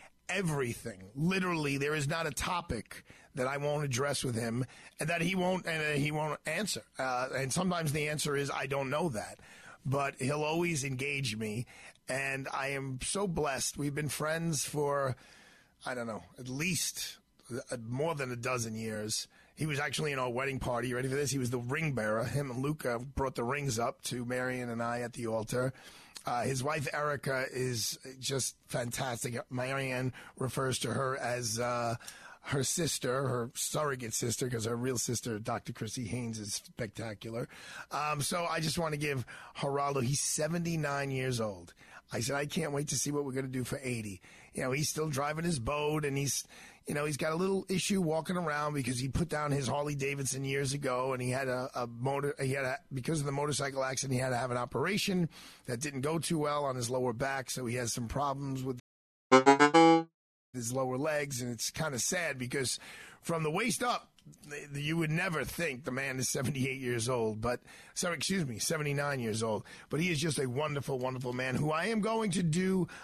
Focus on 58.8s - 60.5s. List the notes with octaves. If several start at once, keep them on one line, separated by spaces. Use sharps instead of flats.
C3
C#3
D3
E3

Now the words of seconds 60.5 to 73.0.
his lower legs, and it's kind of sad because from the waist up, you would never think the man is 78 years old, but sorry, excuse me, 79 years old. But he is just a wonderful, wonderful man who I am going to do